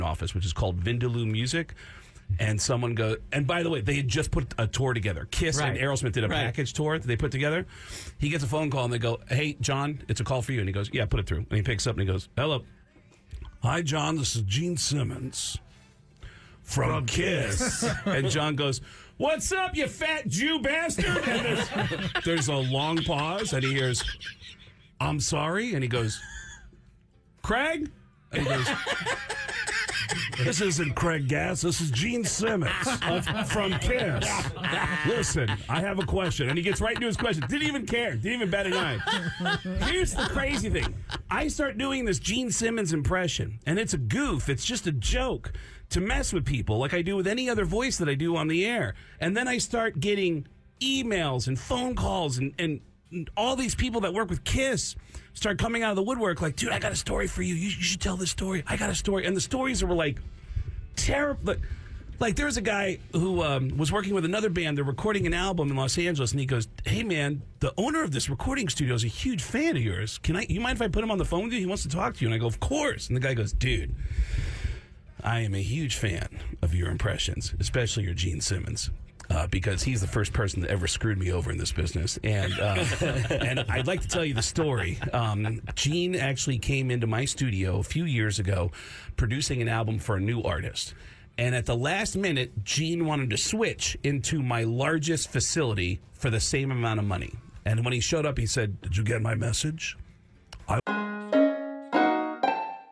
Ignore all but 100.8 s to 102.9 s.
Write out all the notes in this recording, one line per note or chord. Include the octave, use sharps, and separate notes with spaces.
G#3 G#4
C#4 D#5
A#3 D#4 F#4
G5 A5